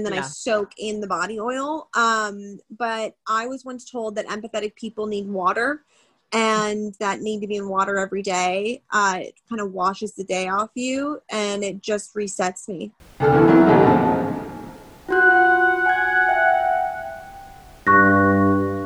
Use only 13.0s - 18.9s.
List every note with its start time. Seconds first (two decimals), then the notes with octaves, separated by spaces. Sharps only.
13.20 D2 D3 A4 F6
13.32 E2 E3 E4
13.47 D#3 F#3 C4 E4
13.66 A1 D#2 B2 D3 F#3 G#3
13.83 G#2 C#3 F3
15.09 F4 F#4 F#5 F#6
15.86 G#5 G#6
16.29 E5 G5
17.87 G2 C#6 F#6 A#6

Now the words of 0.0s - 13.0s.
then I soak in the body oil. Um, but I was once told that empathetic people need water, and that need to be in water every day. Uh, it kind of washes the day off you, and it just resets me